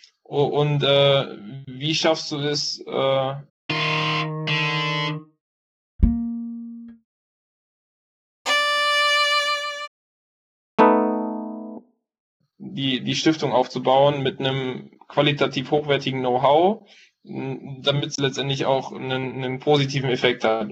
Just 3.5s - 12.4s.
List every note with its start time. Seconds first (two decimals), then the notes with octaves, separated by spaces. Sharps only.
3.70 D#3 D#4 F4
4.48 D3
6.03 A#3
8.46 D5
10.79 A3 B3 D#4 A4 B4